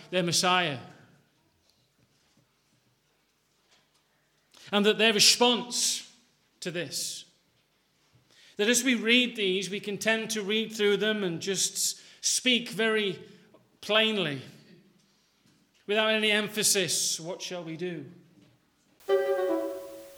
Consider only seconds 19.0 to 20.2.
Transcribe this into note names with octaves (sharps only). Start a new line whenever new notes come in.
G4 C#5
G4 C#5
F#4
C#5
E4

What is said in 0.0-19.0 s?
their Messiah. And that their response to this, that as we read these, we can tend to read through them and just speak very plainly, without any emphasis, what shall we do?